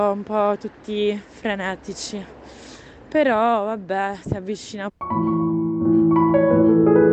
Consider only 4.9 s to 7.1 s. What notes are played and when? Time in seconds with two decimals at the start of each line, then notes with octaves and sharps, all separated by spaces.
5.01 C#6
5.10 A2 E3 B5
5.27 C#6
5.81 A2 E3
6.11 C#6
6.16 B5
6.34 C#5
6.50 A2 E3 B4
6.68 A4
6.82 A4
6.86 G#4
6.96 B4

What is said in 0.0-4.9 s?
un po' tutti frenetici, però vabbè si avvicina